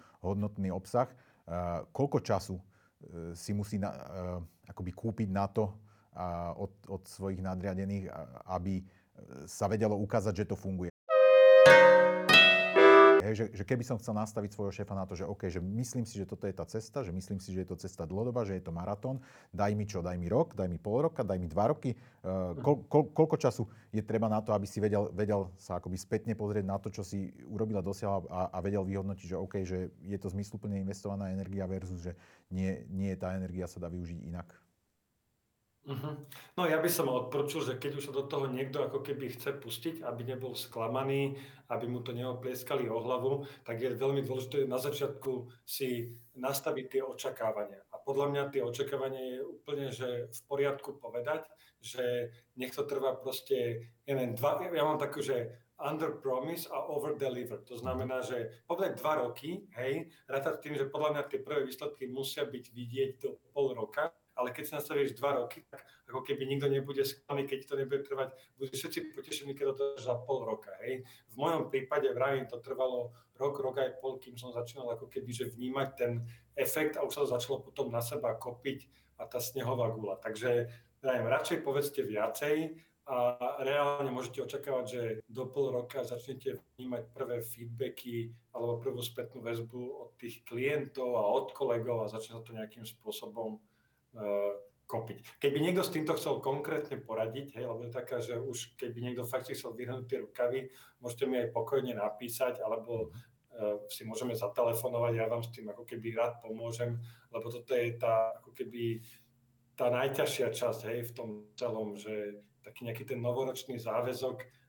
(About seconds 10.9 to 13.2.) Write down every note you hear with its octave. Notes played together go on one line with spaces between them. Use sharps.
C5 D#5
F#3 D#4
D#5 E5 F#5
E4 G4 G#4 B4 D5 D6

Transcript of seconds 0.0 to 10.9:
hodnotný obsah, koľko času uh, si musí na, uh, akoby kúpiť na to od, od svojich nadriadených, aby sa vedelo ukázať, že to funguje.